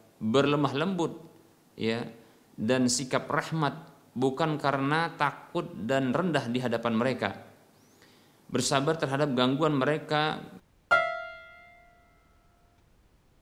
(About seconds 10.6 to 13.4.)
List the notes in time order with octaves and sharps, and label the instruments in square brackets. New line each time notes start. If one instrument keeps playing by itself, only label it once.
[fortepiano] E5 F5 F6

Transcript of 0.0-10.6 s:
berlemah lembut ya dan sikap rahmat bukan karena takut dan rendah di hadapan mereka. Bersabar terhadap gangguan mereka